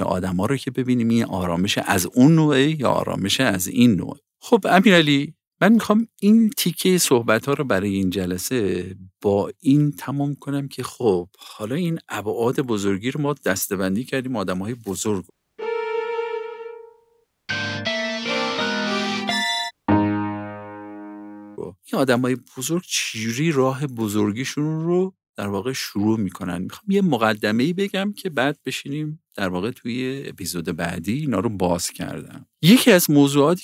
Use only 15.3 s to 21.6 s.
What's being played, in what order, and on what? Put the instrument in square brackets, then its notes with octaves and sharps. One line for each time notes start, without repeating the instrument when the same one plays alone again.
[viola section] A4 A#4
[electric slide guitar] G#2 A#3 D4 [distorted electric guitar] D3 F3 [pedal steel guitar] G6
[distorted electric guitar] A3 [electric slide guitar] A#3 [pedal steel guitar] E5
[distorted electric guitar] E3 A3 [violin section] C4 D4 [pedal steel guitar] A#4
[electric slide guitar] G#3 B3 F#4 [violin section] A#4 [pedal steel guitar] D#5 F6 F#6
[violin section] G4
[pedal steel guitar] F5 A#5 [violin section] A6 B6
[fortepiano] G#2 D#4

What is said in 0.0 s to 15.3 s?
آدما رو که ببینیم این آرامش از اون نوعه یا آرامش از این نوع. خب امیرعلی من می‌خوام این تیکه صحبت ها رو برای این جلسه با این تمام کنم که خب حالا این ابعاد بزرگی رو ما دستبندی کردیم آدم های بزرگ